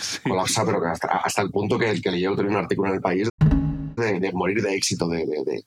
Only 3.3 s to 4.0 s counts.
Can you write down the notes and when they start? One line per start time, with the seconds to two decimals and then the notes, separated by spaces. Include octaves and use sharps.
3.41 D#3
3.46 A3
3.51 C#4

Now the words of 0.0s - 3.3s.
colapsa, pero hasta, hasta el punto que, que leí otro un artículo en el país